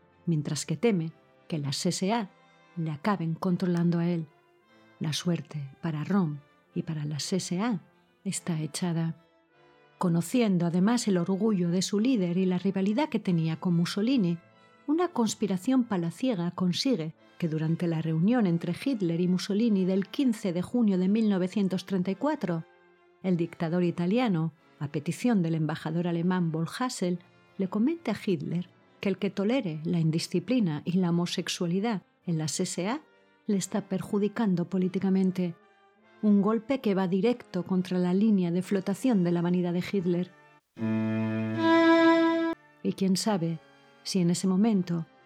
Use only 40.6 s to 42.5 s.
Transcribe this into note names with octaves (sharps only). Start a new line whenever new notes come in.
A2
E4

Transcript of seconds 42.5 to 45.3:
Y quién sabe si en ese momento